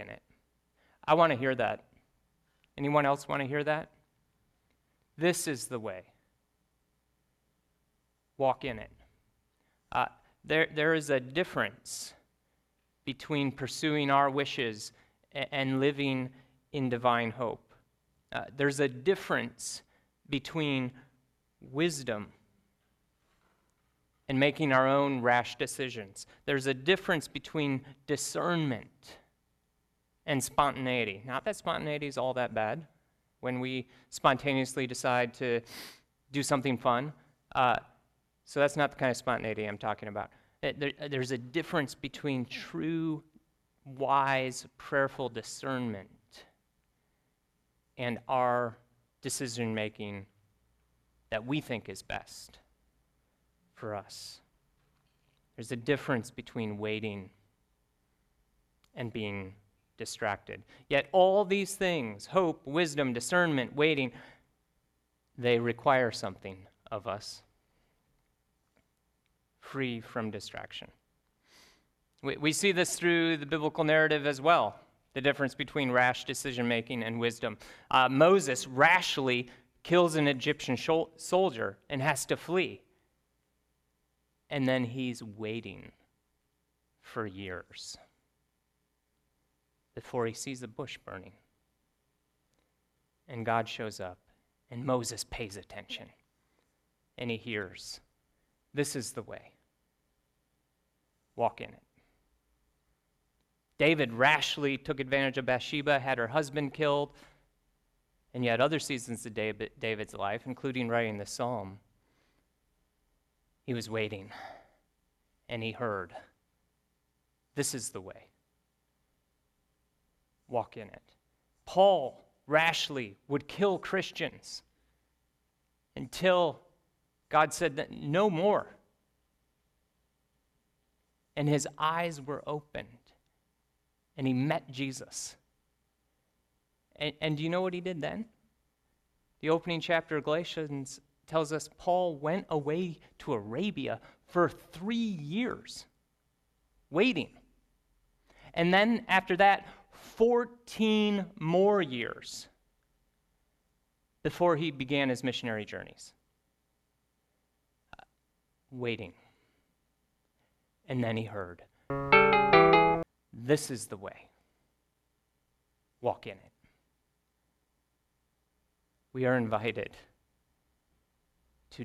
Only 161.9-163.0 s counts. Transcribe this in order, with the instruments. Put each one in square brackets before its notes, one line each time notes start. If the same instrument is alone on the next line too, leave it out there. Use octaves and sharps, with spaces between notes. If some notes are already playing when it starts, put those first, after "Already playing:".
Already playing: [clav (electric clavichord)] C#3
G3 A4
G#4
E3 G4
G#4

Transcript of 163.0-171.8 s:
This is the way. Walk in it. We are invited to